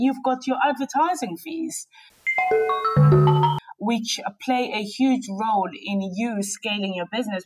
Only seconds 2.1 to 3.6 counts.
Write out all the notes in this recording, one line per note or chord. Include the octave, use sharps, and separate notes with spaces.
C7
F#5
A4
C#6
E6
D3
F#4
A5
A#5